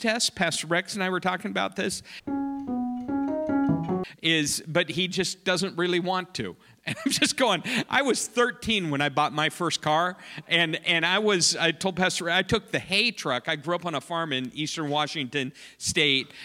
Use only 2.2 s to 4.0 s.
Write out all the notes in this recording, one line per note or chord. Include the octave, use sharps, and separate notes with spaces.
C#4
B3
C#4
D#4
C#4
E3
F#3